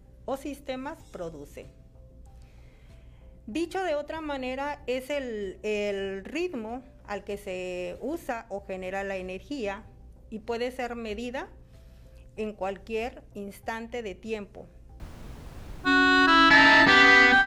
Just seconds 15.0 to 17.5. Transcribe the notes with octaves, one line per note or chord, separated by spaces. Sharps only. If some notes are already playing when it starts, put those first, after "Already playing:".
C#4 F#4
E4
D#4 E4 A5
B3 G4
G5